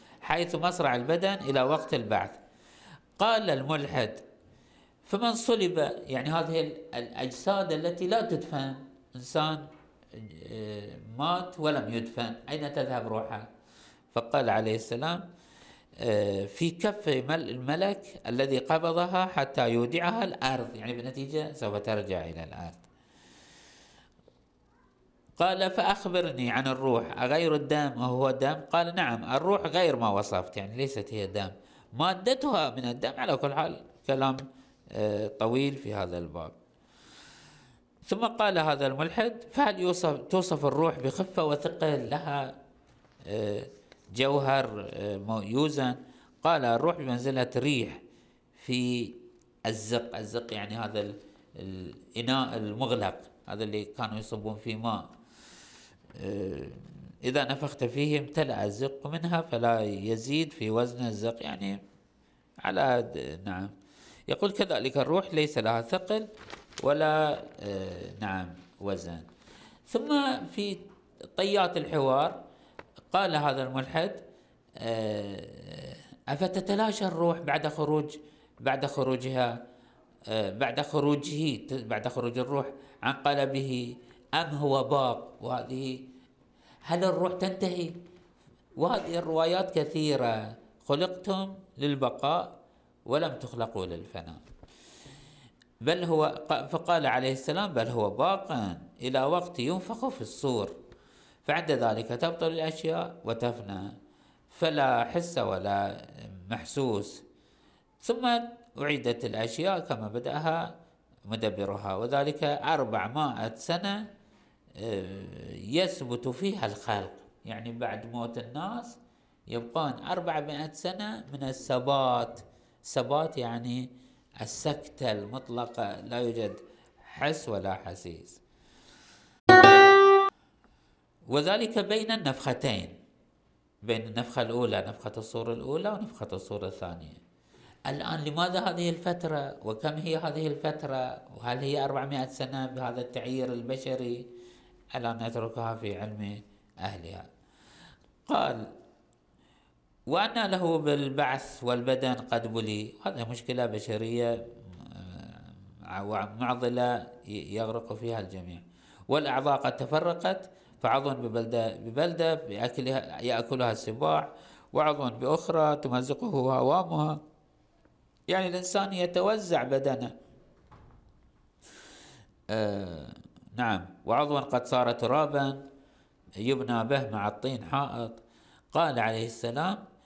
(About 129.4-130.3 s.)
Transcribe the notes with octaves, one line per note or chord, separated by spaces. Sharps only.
F#4
G4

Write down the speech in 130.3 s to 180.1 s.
وذلك بين النفختين بين النفخة الأولى نفخة الصورة الأولى ونفخة الصورة الثانية. الآن لماذا هذه الفترة؟ وكم هي هذه الفترة؟ وهل هي 400 سنة بهذا التعيير البشري؟ الآن نتركها في علم أهلها. قال وأن له بالبعث والبدن قد بلي. هذا مشكلة بشرية معضلة يغرق فيها الجميع. والأعضاء قد تفرقت فعضو ببلدة ببلدة بأكلها يأكلها السباع وعضو بأخرى تمزقه هوامها يعني الإنسان يتوزع بدنه. آه نعم. وعضوا قد صار ترابا يبنى به مع الطين حائط. قال عليه السلام